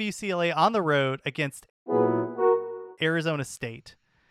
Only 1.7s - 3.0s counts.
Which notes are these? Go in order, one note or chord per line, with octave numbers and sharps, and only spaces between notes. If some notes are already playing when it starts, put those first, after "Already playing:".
A#2 F#3 B3 E4 G#4 B4
F#4 A#4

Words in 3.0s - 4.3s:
Arizona State,